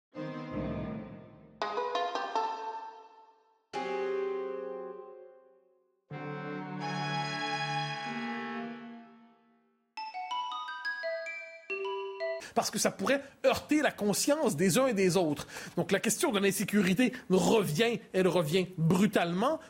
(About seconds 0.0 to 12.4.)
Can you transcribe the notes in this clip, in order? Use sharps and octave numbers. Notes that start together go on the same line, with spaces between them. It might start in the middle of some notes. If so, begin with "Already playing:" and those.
D#3 B3 C4 C5
C2 F2 A2 D3 D#3
G#3
B4
F4
G4
A4
F#3 C4 G4 G#4
D3 F#3 C4
E3 A3 G#5 G#6
A#3 G4
A5
F#5
B5
D#6
G6
G#6
E5
D7
G4
B5
E5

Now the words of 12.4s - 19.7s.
parce que ça pourrait heurter la conscience des uns et des autres. Donc la question de l'insécurité revient, elle revient brutalement.